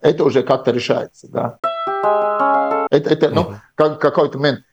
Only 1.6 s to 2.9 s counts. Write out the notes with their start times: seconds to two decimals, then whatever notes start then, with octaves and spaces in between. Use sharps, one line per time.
1.64 E5
1.87 G4
2.03 G#3
2.22 G#5
2.39 C#4
2.54 F5
2.71 A4